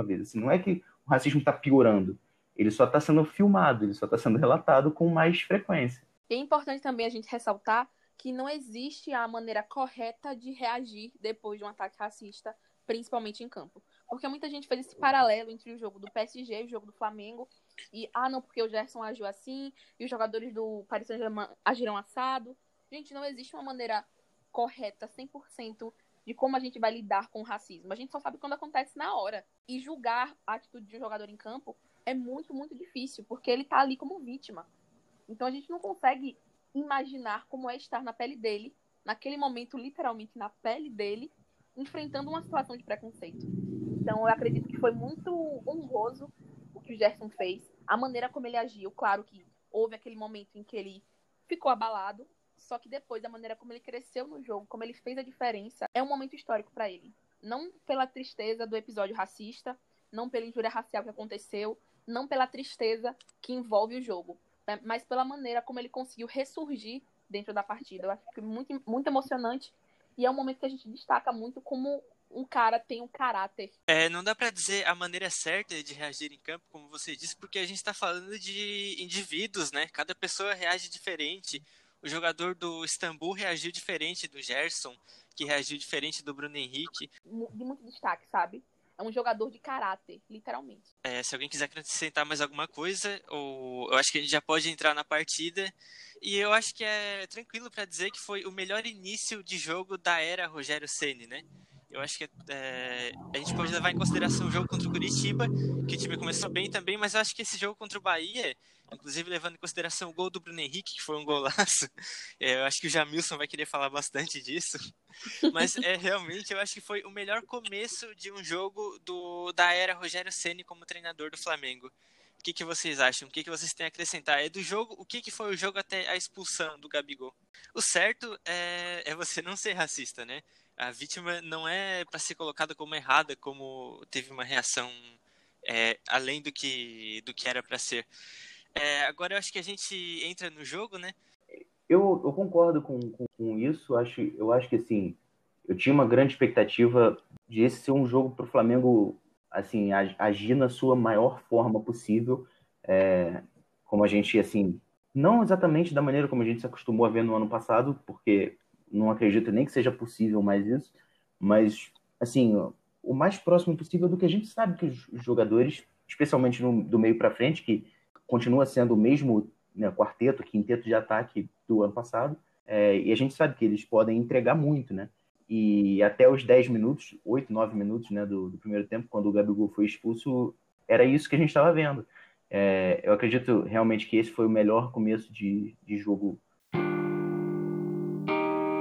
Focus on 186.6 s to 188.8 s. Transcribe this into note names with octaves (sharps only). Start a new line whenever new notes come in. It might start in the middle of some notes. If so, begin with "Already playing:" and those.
D#3 G3 D4 F4
D#4 G4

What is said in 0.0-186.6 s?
vez. Assim, não é que o racismo está piorando, ele só está sendo filmado, ele só está sendo relatado com mais frequência. é importante também a gente ressaltar que não existe a maneira correta de reagir depois de um ataque racista, principalmente em campo. Porque muita gente fez esse paralelo entre o jogo do PSG e o jogo do Flamengo. E, ah, não, porque o Gerson agiu assim, e os jogadores do Paris Saint-Germain agiram assado. Gente, não existe uma maneira correta 100% de como a gente vai lidar com o racismo. A gente só sabe quando acontece na hora. E julgar a atitude de um jogador em campo é muito, muito difícil, porque ele tá ali como vítima. Então a gente não consegue imaginar como é estar na pele dele, naquele momento, literalmente na pele dele, enfrentando uma situação de preconceito. Então eu acredito que foi muito honroso o que o Gerson fez, a maneira como ele agiu. Claro que houve aquele momento em que ele ficou abalado, só que depois, da maneira como ele cresceu no jogo, como ele fez a diferença, é um momento histórico para ele. Não pela tristeza do episódio racista, não pela injúria racial que aconteceu, não pela tristeza que envolve o jogo, né? mas pela maneira como ele conseguiu ressurgir dentro da partida. Eu acho que muito, muito emocionante e é um momento que a gente destaca muito como um cara tem um caráter. É, não dá para dizer a maneira certa de reagir em campo, como você disse, porque a gente está falando de indivíduos, né? Cada pessoa reage diferente o jogador do Istambul reagiu diferente do Gerson, que reagiu diferente do Bruno Henrique. De muito destaque, sabe? é um jogador de caráter, literalmente. É, se alguém quiser acrescentar mais alguma coisa, ou eu acho que a gente já pode entrar na partida. E eu acho que é tranquilo para dizer que foi o melhor início de jogo da era Rogério Ceni, né? Eu acho que é, a gente pode levar em consideração o jogo contra o Curitiba, que o time começou bem também, mas eu acho que esse jogo contra o Bahia, inclusive levando em consideração o gol do Bruno Henrique, que foi um golaço, é, eu acho que o Jamilson vai querer falar bastante disso, mas é realmente eu acho que foi o melhor começo de um jogo do, da era Rogério Ceni como treinador do Flamengo. O que, que vocês acham? O que, que vocês têm a acrescentar? É do jogo, o que, que foi o jogo até a expulsão do Gabigol? O certo é, é você não ser racista, né? A vítima não é para ser colocada como errada, como teve uma reação é, além do que, do que era para ser. É, agora eu acho que a gente entra no jogo, né? Eu, eu concordo com, com, com, isso. Acho, eu acho que assim, eu tinha uma grande expectativa de esse ser um jogo para o Flamengo assim agir na sua maior forma possível, é, como a gente assim não exatamente da maneira como a gente se acostumou a ver no ano passado, porque não acredito nem que seja possível mais isso, mas, assim, o mais próximo possível do que a gente sabe que os jogadores, especialmente no, do meio para frente, que continua sendo o mesmo né, quarteto, quinteto de ataque do ano passado, é, e a gente sabe que eles podem entregar muito, né? E até os 10 minutos, 8, 9 minutos né, do, do primeiro tempo, quando o Gabigol foi expulso, era isso que a gente estava vendo. É, eu acredito realmente que esse foi o melhor começo de, de jogo